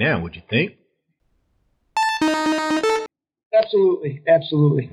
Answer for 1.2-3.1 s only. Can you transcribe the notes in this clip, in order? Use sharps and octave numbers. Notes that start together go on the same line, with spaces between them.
A5
D#4
A4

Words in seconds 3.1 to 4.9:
Absolutely. Absolutely.